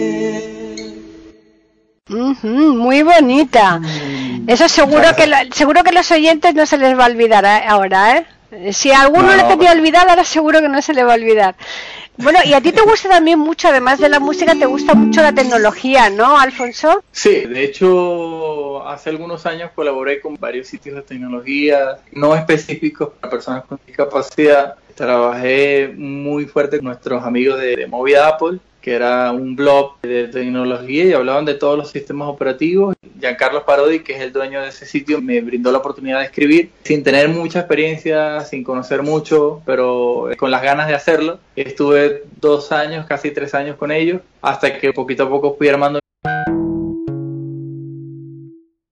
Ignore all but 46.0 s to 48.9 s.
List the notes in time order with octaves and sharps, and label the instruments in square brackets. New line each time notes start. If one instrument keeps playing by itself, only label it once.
[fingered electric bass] D#3 [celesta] F#5 F#6 G6
[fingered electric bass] D1 E3 G#3 [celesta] E4
[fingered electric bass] C#3